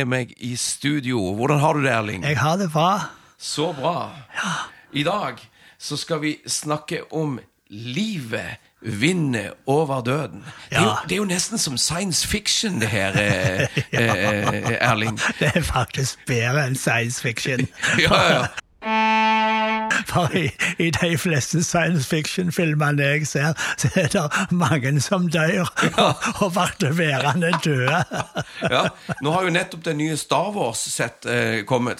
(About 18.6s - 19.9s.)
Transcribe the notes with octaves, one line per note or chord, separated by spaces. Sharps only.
A3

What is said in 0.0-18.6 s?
meg i studio. Hvordan har du det, Erling? Jeg har det bra. Så bra. Ja. I dag så skal vi snakke om livet vinner over døden. Det, er jo, det er jo nesten som science fiction, det her, eh, eh, Erling. Det er faktisk bedre enn science fiction. Ja, ja.